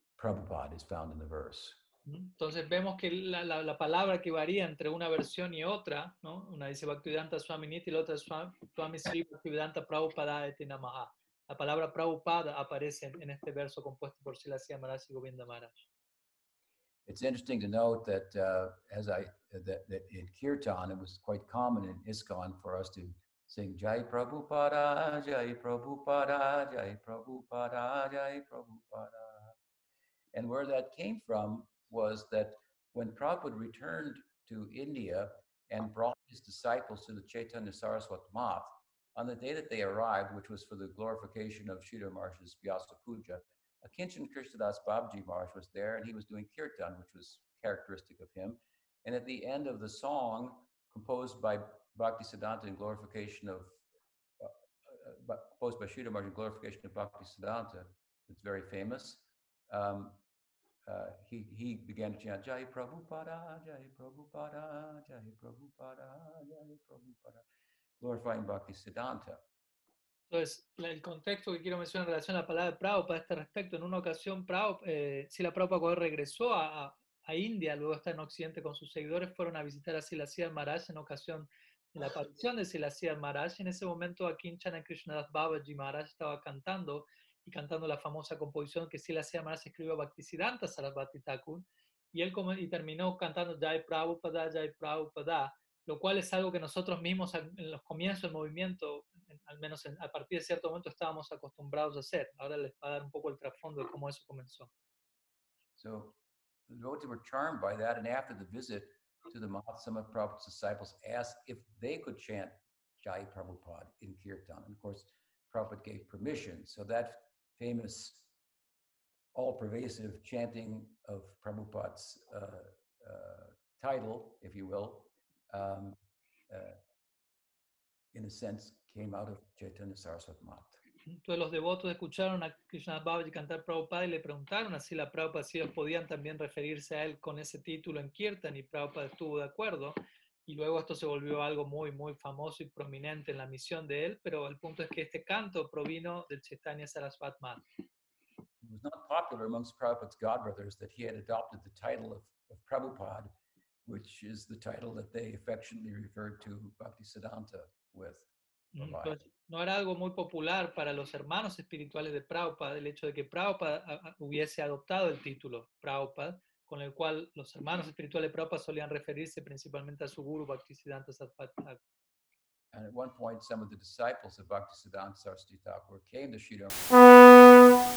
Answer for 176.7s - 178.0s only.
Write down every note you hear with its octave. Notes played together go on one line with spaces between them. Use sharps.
B3